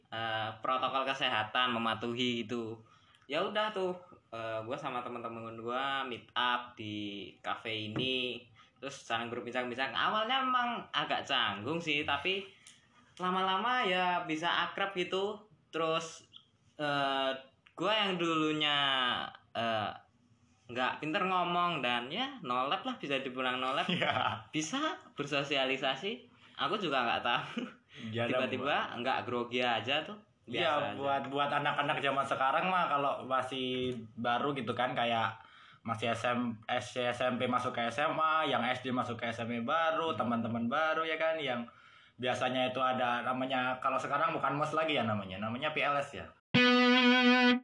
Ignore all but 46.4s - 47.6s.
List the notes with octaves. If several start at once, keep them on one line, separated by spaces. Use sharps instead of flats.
B3